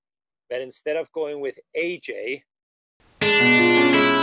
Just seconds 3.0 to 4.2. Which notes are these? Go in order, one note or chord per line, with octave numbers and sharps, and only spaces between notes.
G#3 D4
B2
F4
C#4
G#3 E4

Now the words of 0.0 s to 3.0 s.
that instead of going with AJ,